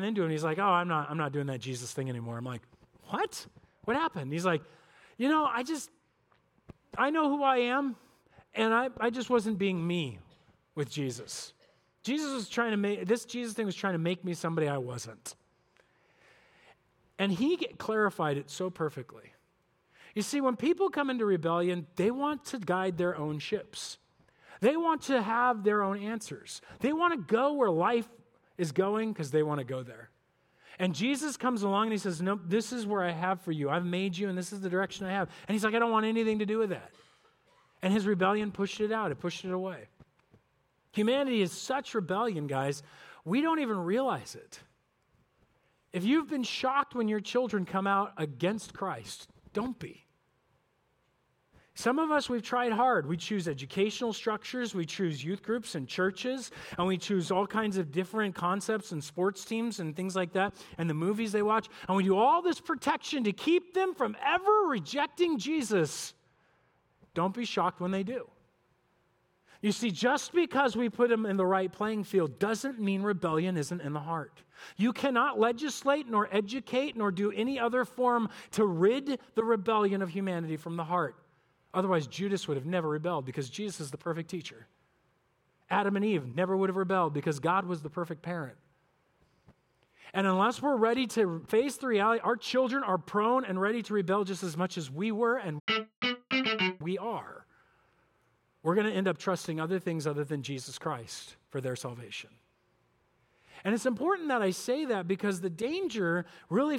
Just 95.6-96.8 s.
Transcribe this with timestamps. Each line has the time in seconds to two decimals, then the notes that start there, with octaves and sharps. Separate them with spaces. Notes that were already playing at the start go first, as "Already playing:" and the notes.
95.69 A3
96.03 B3
96.32 C4
96.46 A3
96.60 F#3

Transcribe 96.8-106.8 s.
we are. We're going to end up trusting other things other than Jesus Christ for their salvation. And it's important that I say that because the danger really